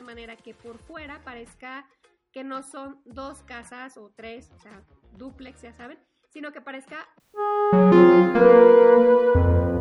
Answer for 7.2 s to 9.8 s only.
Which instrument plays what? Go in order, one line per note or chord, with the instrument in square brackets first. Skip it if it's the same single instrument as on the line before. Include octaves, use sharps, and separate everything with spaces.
[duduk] G#4
[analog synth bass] F#3
[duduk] C4 [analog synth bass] F4
[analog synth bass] A#3 [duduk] B4
[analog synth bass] F2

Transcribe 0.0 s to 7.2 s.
manera que por fuera parezca que no son dos casas o tres, o sea, duplex ya saben, sino que parezca